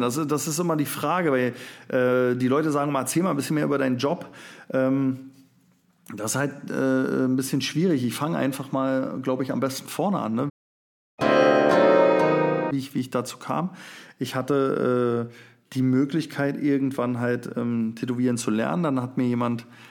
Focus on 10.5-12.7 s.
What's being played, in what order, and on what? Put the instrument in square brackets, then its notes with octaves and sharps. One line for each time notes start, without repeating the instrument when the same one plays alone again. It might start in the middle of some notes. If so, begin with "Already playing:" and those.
[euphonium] D2 [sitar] C3 A#3 [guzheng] C4 E4 [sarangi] D#5
[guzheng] F#3 F4 A4 [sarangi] D#4
[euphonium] D#3 [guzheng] B3